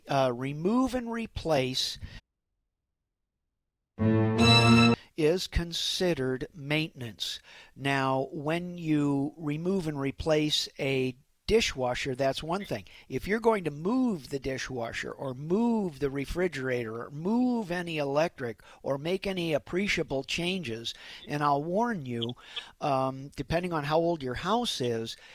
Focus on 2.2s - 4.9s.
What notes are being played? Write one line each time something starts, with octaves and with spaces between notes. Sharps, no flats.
A2
E2 A#2 A#3 F4 E6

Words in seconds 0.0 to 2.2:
Uh, remove and replace